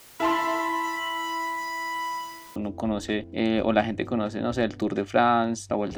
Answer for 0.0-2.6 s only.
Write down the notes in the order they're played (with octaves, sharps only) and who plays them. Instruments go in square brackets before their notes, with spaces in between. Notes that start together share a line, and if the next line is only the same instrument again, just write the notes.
[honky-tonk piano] E4 A5 C6 [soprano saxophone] B5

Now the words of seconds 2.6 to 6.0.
uno conoce eh, o la gente conoce, no sé, el Tour de France, la Vuelta